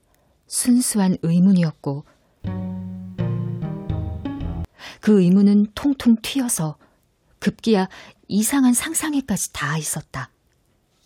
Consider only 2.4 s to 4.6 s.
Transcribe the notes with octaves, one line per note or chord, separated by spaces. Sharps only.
G2 F#3
A#2 D3 F3
D#3 G3
E2 G#2 D#3
C#4
F1 B1 E2